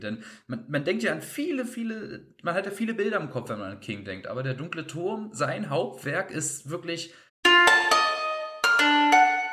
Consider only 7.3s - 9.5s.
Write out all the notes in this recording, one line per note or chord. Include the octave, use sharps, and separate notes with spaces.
F4
A5
D#5
F6
D4
F#5